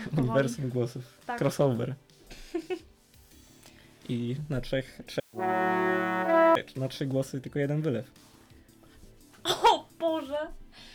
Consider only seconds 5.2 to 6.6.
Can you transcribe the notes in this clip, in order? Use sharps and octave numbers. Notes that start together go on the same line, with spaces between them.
A2 F#3 F#4
E4